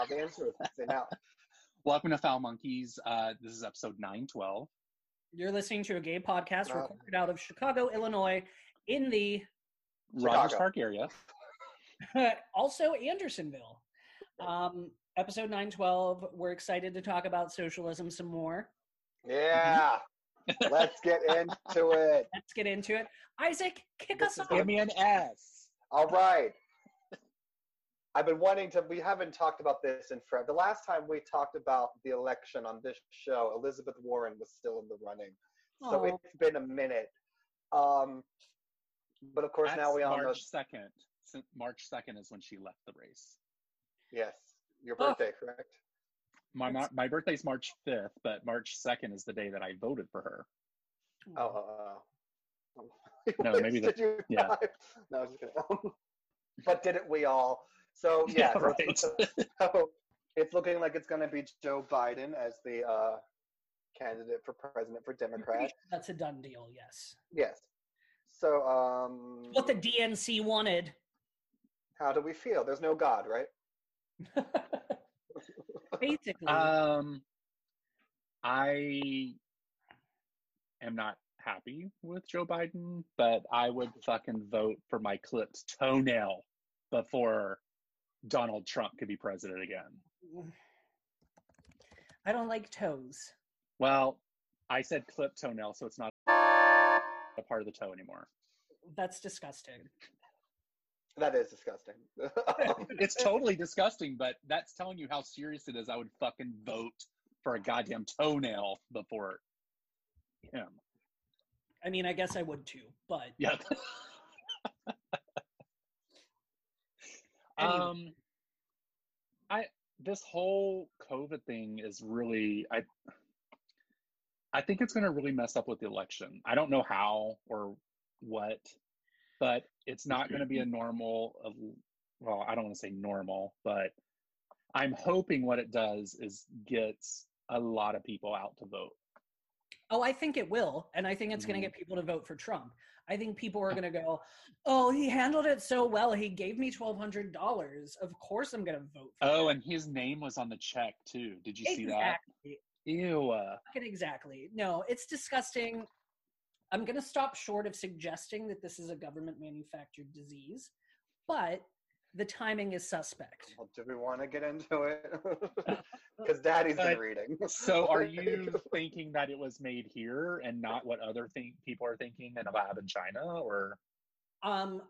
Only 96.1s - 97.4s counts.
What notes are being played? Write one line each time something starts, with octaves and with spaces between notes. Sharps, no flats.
D#4 F4 C#5 D5 A5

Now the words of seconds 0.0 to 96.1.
the answer is say now. Welcome to Foul Monkeys. Uh, this is episode 912. You're listening to a gay podcast Wow. recorded out of Chicago, Illinois, in the Rogers Chicago. Park area. also Andersonville. Um, episode 912. We're excited to talk about socialism some more. Yeah. Let's get into it. Let's get into it. Isaac, kick us off. Give me an S. All right. I've been wanting to. We haven't talked about this in forever. The last time we talked about the election on this show, Elizabeth Warren was still in the running. So it's been a minute. Um, but of course, That's now we all know. March 2nd. March 2nd is when she left the race. Yes, your Oh. birthday, correct? My, my, my birthday's March 5th, but March 2nd is the day that I voted for her. Oh, oh, oh. No, maybe the- Did you yeah. not? No, I was just kidding. but didn't we all? So yeah, so, right. so it's looking like it's going to be Joe Biden as the uh, candidate for president for Democrat. That's a done deal, yes. Yes. So um, What the DNC wanted. how do we feel? There's no God, right? Basically. Um, I am not happy with Joe Biden, but I would fucking vote for my clipped toenail before Donald Trump could be president again. I don't like toes. Well, I said clipped toenail, so it's not